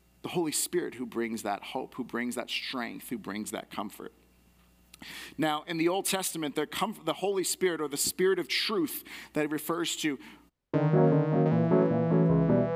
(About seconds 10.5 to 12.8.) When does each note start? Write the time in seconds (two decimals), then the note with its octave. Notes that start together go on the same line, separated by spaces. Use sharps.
10.74 D3 D#3
10.93 F#3 A#3 C#4
11.12 D3
11.32 F#3 A#3 C#4
11.46 D#3
11.51 A#2 E3
11.71 F#3 A3 C#4
11.90 A#2
12.10 F#3 A3 C#4
12.29 C#2
12.49 B2 G3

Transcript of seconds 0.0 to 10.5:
the Holy Spirit who brings that hope, who brings that strength, who brings that comfort. Now, in the Old Testament, the, comfort, the Holy Spirit or the Spirit of truth that it refers to,